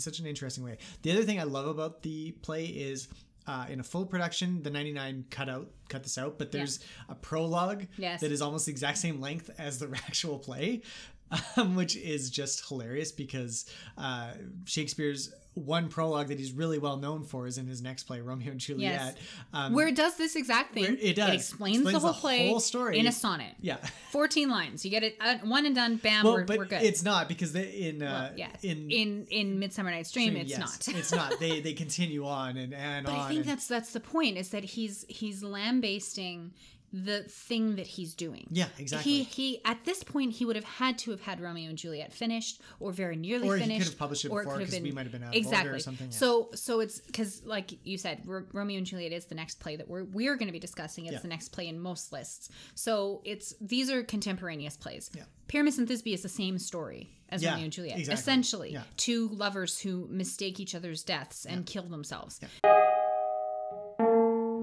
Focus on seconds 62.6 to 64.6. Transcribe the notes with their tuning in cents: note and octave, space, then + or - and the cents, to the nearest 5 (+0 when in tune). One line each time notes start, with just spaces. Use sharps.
G#4 -25 D#5 +0 F#5 +0
A#3 -40 A5 +0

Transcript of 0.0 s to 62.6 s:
such an interesting way. The other thing I love about the play is. Uh, in a full production, the 99 cut out, cut this out, but there's a prologue Yes. that is almost the exact same length as the actual play, um, which is just hilarious because uh, Shakespeare's one prologue that he's really well known for is in his next play, Romeo and Juliet. Um, where it does this exact thing it does. explains, Explains the whole the play whole story. in a sonnet yeah. 14 lines you get it uh, one and done bam Well, we're, but we're good it's not because they, in uh, Well, yeah in in in midsummer night's dream it's yes, not it's not. They they continue on and and But on. I think and- that's that's the point is that he's he's lambasting the thing that he's doing. Yeah, exactly. He he at this point he would have had to have had Romeo and Juliet finished or very nearly finished. Or he could have published it or before, could have 'cause we might have been out of order or exactly. something, yeah. So so it's because like you said, Ro- Romeo and Juliet is the next play that we're we're going to be discussing. It's Yeah. the next play in most lists. So it's these are contemporaneous plays. Yeah. Pyramus and Thisbe is the same story as Yeah, Romeo and Juliet. exactly. Essentially, Yeah. two lovers who mistake each other's deaths and kill themselves.